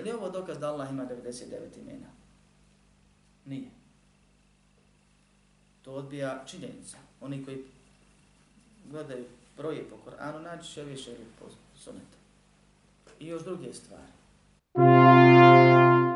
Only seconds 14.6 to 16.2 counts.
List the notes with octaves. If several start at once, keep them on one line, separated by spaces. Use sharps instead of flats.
C3 F4